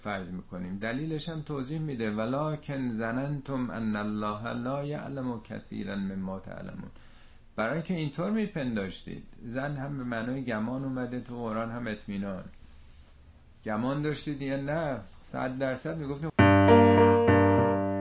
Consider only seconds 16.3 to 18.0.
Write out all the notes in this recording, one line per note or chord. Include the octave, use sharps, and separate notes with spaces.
G2
A#3
A#3
G2
G2